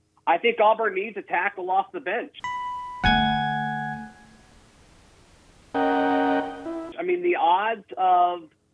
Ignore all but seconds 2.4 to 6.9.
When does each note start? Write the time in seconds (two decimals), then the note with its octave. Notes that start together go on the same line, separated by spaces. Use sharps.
2.44 B5
3.04 D3 A3 F#5 G#5 G#6
5.75 C#4 A#4 D#5 F#5 G5
6.65 E4